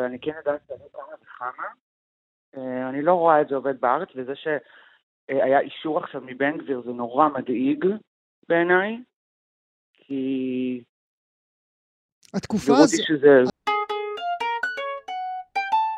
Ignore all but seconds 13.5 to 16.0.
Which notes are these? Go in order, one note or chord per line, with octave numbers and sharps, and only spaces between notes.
G#4
G#4
F5
A#4
F#6
C#5
F#5
G5
A5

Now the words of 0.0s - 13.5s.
אני כן יודעת שאני כמה וכמה. Uh, אני לא רואה את זה עובד בארץ, וזה שהיה אישור עכשיו מבן גביר זה נורא מדאיג בעיניי, כי התקופה הזו... ורותי שזה